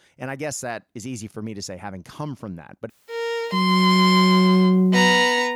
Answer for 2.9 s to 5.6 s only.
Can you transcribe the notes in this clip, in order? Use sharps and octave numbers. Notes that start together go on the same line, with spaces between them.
A#4
F#3 C6
B3 A#5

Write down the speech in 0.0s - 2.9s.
And I guess that is easy for me to say, having come from that. But